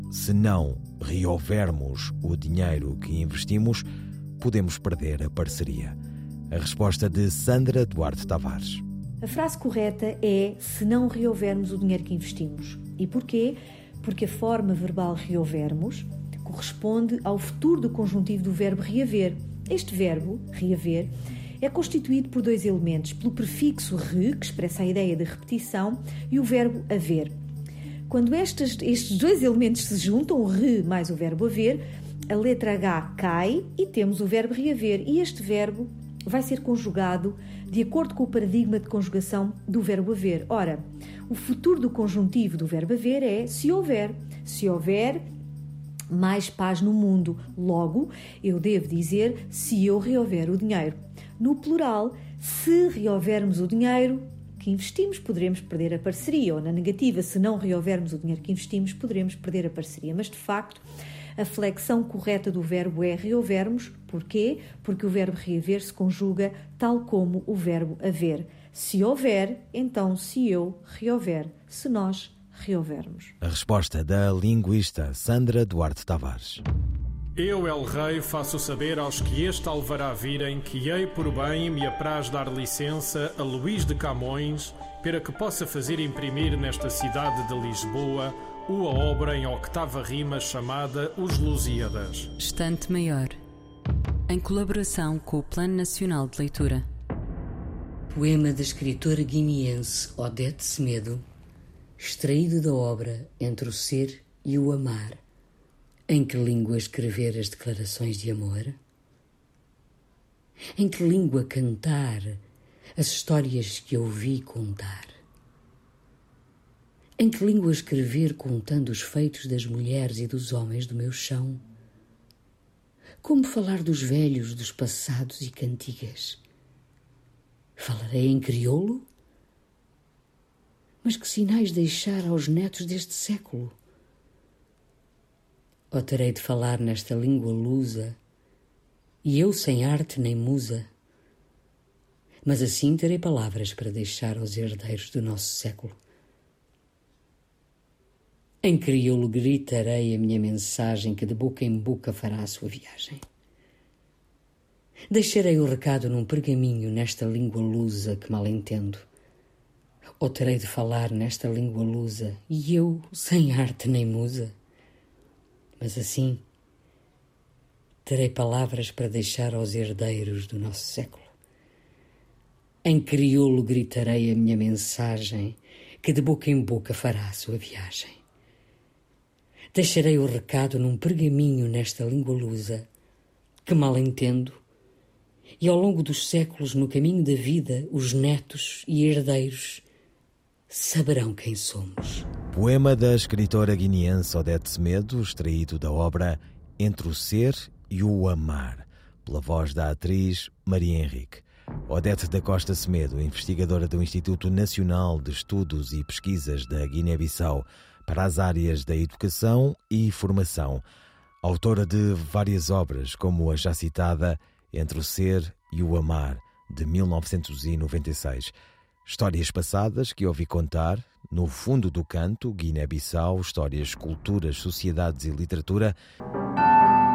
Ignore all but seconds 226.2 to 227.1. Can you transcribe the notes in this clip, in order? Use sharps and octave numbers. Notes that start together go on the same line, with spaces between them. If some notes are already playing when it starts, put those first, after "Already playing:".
Already playing: C#2 B2 G3
B2 G3 C#4
E2 A5
B2 G3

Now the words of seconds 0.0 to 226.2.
se não reouvermos o dinheiro que investimos, podemos perder a parceria. A resposta de Sandra Duarte Tavares. A frase correta é se não reouvermos o dinheiro que investimos. E porquê? Porque a forma verbal reouvermos corresponde ao futuro do conjuntivo do verbo reaver. Este verbo, reaver, é constituído por dois elementos, pelo prefixo re, que expressa a ideia de repetição, e o verbo haver. Quando estes, estes dois elementos se juntam, o re mais o verbo haver, a letra H cai e temos o verbo reaver, e este verbo vai ser conjugado de acordo com o paradigma de conjugação do verbo haver. Ora, o futuro do conjuntivo do verbo haver é se houver. Se houver mais paz no mundo. Logo, eu devo dizer se eu reouver o dinheiro. No plural, se reouvermos o dinheiro que investimos, poderemos perder a parceria, ou na negativa, se não reouvermos o dinheiro que investimos, poderemos perder a parceria. Mas de facto, a flexão correta do verbo é reouvermos. Porquê? Porque o verbo reaver se conjuga tal como o verbo haver. Se houver, então se eu reouver. Se nós reouvermos. A resposta da linguista Sandra Duarte Tavares. Eu, El Rei, faço saber aos que este alvará virem que hei por bem me apraz dar licença a Luís de Camões para que possa fazer imprimir nesta cidade de Lisboa uma obra em octava rima chamada Os Lusíadas. Estante Maior, em colaboração com o Plano Nacional de Leitura. Poema da escritora guineense Odete Semedo, extraído da obra Entre o Ser e o Amar em que língua escrever as declarações de amor? Em que língua cantar as histórias que ouvi contar? Em que língua escrever contando os feitos das mulheres e dos homens do meu chão? Como falar dos velhos, dos passados e cantigas? Falarei em crioulo? Mas que sinais deixar aos netos deste século? Ou terei de falar nesta língua lusa, e eu sem arte nem musa? Mas assim terei palavras para deixar aos herdeiros do nosso século. Em crioulo gritarei a minha mensagem que de boca em boca fará a sua viagem. Deixarei o recado num pergaminho nesta língua lusa que mal entendo. Ou terei de falar nesta língua lusa, e eu sem arte nem musa? Mas assim terei palavras para deixar aos herdeiros do nosso século. Em crioulo gritarei a minha mensagem, que de boca em boca fará a sua viagem. Deixarei o recado num pergaminho nesta língua lusa, que mal entendo, e ao longo dos séculos, no caminho da vida, os netos e herdeiros saberão quem somos. Poema da escritora guineense Odete Semedo, extraído da obra Entre o Ser e o Amar, pela voz da atriz Maria Henrique. Odete da Costa Semedo, investigadora do Instituto Nacional de Estudos e Pesquisas da Guiné-Bissau para as áreas da educação e formação. autora de várias obras, como a já citada Entre o Ser e o Amar, de 1996. Histórias passadas que ouvi contar, no fundo do canto, Guiné-Bissau, histórias, culturas, sociedades e literatura,